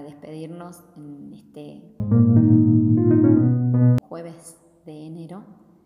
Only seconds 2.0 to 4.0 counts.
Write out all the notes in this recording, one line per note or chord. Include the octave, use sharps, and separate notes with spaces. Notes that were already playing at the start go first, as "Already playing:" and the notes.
Already playing: G#2 G#3
A#2 A#3
D#3 D#4
F4
D#4
C#4
B2 B3
B2 B3